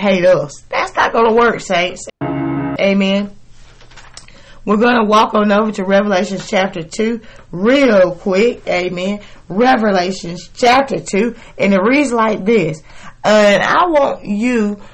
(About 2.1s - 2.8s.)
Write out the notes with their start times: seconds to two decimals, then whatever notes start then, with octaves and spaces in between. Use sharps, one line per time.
2.21 C#2 C#3 E3
2.57 C#3 E3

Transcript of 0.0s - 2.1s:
hate us? That's not going to work, saints.